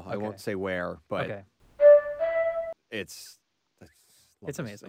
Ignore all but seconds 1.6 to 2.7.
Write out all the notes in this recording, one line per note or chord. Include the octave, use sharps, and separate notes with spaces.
D5
E5